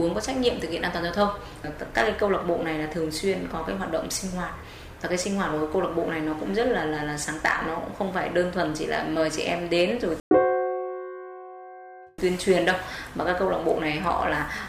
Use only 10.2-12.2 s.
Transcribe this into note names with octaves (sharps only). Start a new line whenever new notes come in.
F#4 C5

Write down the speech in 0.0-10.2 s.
uống có trách nhiệm thực hiện an toàn giao thông. Các cái câu lạc bộ này là thường xuyên có cái hoạt động sinh hoạt và cái sinh hoạt của câu lạc bộ này nó cũng rất là là, là sáng tạo nó cũng không phải đơn thuần chỉ là mời chị em đến rồi